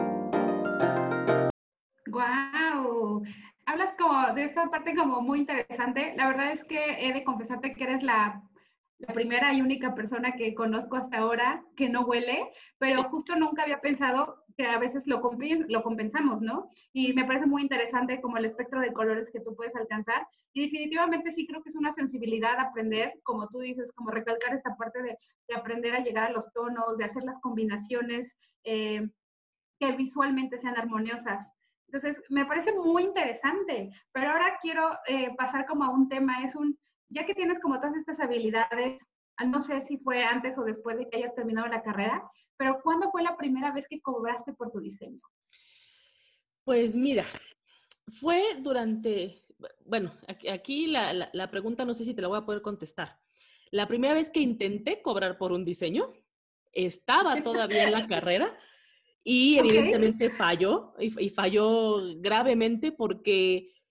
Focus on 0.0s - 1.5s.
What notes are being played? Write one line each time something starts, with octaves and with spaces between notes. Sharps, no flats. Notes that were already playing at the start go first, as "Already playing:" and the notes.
Already playing: G2 F3 A#3 D#4
G2 F3 A#3 D#5
D#5
F5
C3 F3 D#4 D#5
C5
A#4
C3 F3 D#4 A#4